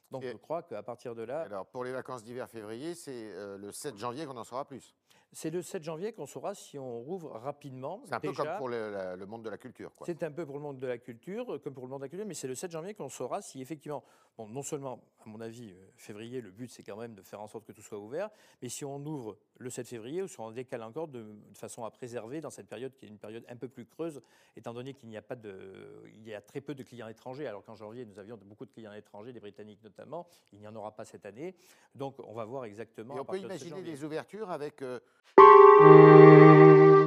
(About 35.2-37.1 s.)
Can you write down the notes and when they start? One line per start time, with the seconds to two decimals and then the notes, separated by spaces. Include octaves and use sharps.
35.38 G4 G#4 A5 C6 C#6
35.79 D#3